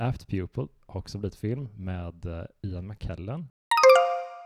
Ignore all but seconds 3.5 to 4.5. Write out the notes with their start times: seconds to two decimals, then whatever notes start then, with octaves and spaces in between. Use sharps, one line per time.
3.71 A#5
3.77 D#6
3.83 C5
3.89 D6
3.95 F5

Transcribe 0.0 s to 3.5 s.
After Pupil har också blivit film med uh, Ian McKellen.